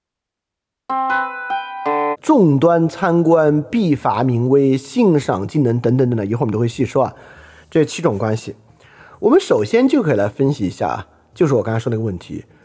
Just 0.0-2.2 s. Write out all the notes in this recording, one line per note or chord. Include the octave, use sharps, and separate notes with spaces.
C4
B4
G5
D3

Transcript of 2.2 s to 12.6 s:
众端参观，必伐名威，信赏技能等等等等，一会儿我们都会细说啊。这七种关系，我们首先就可以来分析一下啊，就是我刚才说那个问题：